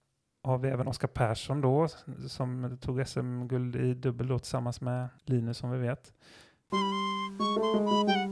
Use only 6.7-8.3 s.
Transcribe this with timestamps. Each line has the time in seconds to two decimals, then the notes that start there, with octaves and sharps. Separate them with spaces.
6.72 G3 C6
6.82 B5
6.92 C6
7.39 G#3 C#6
7.56 A3
7.62 C6
7.74 G#3
7.86 B5
7.91 G#3
8.07 G3 G5
8.15 F#5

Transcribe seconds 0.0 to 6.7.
har vi även Oskar Persson då, som tog SM-guld i dubbel då tillsammans med Linus som vi vet.